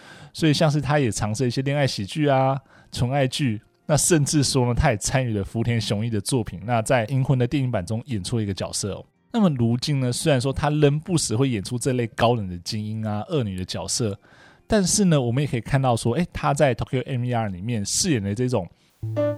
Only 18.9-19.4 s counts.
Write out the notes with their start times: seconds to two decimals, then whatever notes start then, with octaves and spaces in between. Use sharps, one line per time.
19.03 A2
19.16 D4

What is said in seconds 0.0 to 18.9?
所以像是他也尝试一些恋爱喜剧啊、纯爱剧，那甚至说呢，他也参与了福田雄一的作品。那在《银魂》的电影版中演出了一个角色哦。那么如今呢，虽然说他仍不时会演出这类高冷的精英啊、恶女的角色。但是呢，我们也可以看到说，诶，他在 Tokyo MER 里面饰演的这种